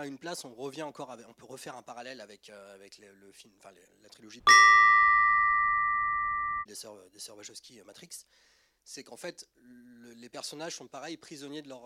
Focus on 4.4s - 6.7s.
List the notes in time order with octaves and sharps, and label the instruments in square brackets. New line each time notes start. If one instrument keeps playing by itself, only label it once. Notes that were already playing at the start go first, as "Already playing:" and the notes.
[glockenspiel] D6 A#6 B6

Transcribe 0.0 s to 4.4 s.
a une place, on revient encore, on peut refaire un parallèle avec, avec le, film, enfin, la trilogie